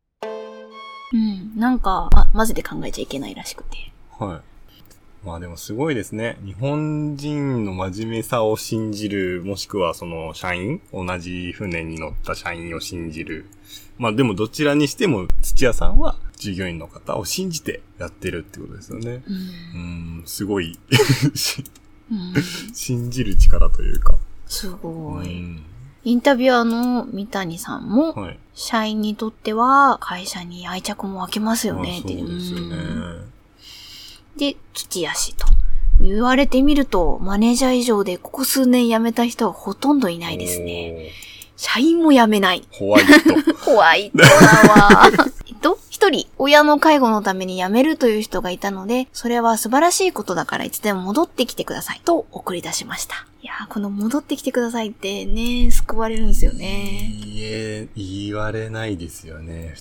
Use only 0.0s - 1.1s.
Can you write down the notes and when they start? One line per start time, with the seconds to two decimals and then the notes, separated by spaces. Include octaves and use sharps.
0.23 A3 C5
0.73 C#6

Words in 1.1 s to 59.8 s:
うん。なんか、あ、マジで考えちゃいけないらしくて。はい。まあでもすごいですね。日本人の真面目さを信じる、もしくはその社員同じ船に乗った社員を信じる。まあでもどちらにしても土屋さんは従業員の方を信じてやってるってことですよね。うんう。ーん、すごいしうん、信じる力というか。すごい。うんインタビュアーの三谷さんも、はい。社員にとっては会社に愛着も湧きますよまあね、そうってですよね。うんで、土屋氏と。言われてみると、マネージャー以上でここ数年辞めた人はほとんどいないですね。社員も辞めない。ホワイト。ホワイトだわ。えっと、一人、親の介護のために辞めるという人がいたので、それは素晴らしいことだからいつでも戻ってきてください。と送り出しました。いやー、この戻ってきてくださいってね、救われるんですよね。言え、言われないですよね。